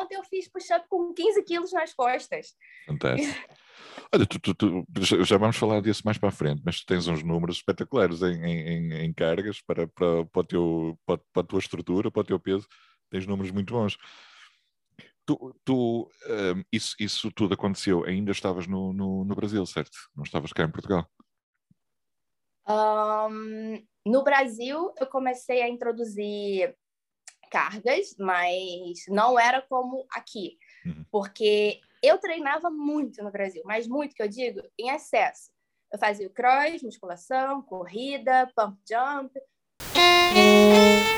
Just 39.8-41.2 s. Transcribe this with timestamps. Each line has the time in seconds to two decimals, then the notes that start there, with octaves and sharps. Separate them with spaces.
39.94 F4
40.33 G#3 F#4
40.72 A4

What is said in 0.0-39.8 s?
Ontem eu fiz push-up com 15 quilos nas costas. Fantástico. Olha, tu, tu, tu, já vamos falar disso mais para a frente, mas tu tens uns números espetaculares em, em, em cargas para, para, para, teu, para, para, a tua estrutura, para o teu peso, tens números muito bons. Tu, tu um, isso, isso tudo aconteceu, ainda estavas no, no, no Brasil, certo? Não estavas cá em Portugal? Um, no Brasil, eu comecei a introduzir cargas, mas não era como aqui, uhum. porque eu treinava muito no Brasil, mas muito que eu digo, em excesso. Eu fazia cross, musculação, corrida, pump jump,